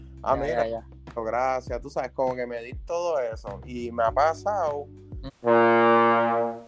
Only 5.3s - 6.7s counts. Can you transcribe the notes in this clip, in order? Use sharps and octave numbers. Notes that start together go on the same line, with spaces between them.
A#2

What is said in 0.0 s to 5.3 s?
Ah, Ya, mira, ya, gracias. Tú sabes, como que me di todo eso. Y me ha pasado